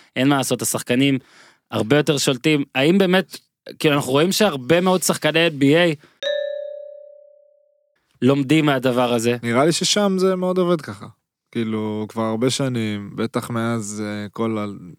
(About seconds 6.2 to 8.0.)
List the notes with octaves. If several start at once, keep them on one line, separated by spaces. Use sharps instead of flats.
C#5 D5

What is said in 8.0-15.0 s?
לומדים מהדבר הזה נראה לי ששם זה מאוד עובד ככה. כאילו, כבר הרבה שנים, בטח מאז אה, כל ה...